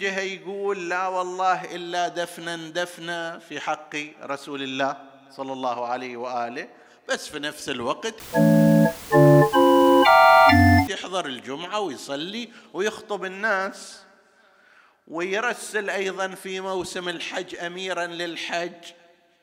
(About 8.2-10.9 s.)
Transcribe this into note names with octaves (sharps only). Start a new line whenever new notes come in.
E3 A3 D4 C#5
D3 C#4 F4 D5
C#4 F4 C5 B5
E5 F#5 G5 A#5 D6 F6
F#2 B3 D4 F5 A6